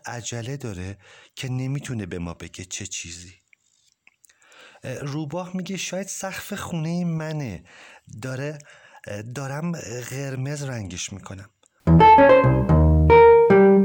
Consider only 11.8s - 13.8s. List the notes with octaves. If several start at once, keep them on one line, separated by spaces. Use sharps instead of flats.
E2
A4
C#4
C5
C2
D#2
A#4
G3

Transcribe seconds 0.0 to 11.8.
عجله داره که نمی‌تونه به ما بگه چه چیزی. روباه میگه شاید سقف خونه منه. داره دارم قرمز رنگش می‌کنم.